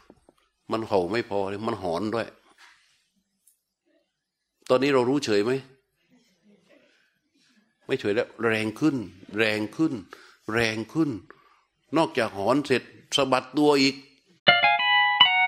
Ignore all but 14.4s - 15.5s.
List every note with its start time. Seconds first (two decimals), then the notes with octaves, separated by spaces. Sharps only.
14.48 D5 F5
14.63 F5 G#5
14.79 G#5 B5
15.21 B5
15.25 F#5 A#5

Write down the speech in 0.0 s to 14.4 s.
มันเห่าไม่พอเลยมันหอนด้วยตอนนี้เรารู้เฉยไหมไม่เฉยแล้ว แรงขึ้นแรงขึ้นแรงขึ้นนอกจากหอนเสร็จสะบัดตัวอีก